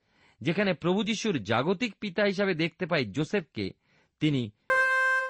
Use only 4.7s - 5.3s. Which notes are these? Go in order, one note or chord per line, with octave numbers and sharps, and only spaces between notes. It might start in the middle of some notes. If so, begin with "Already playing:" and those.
Already playing: C5